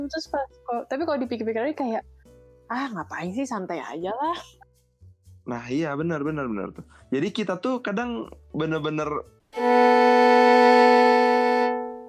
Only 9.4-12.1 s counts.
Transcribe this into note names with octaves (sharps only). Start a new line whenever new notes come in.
B3 A4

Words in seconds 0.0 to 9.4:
Terus pas, kok- tapi kalau dipikir-pikir lagi kayak ah ngapain sih santai aja lah. Nah, iya benar benar benar tuh. Jadi kita tuh kadang bener-bener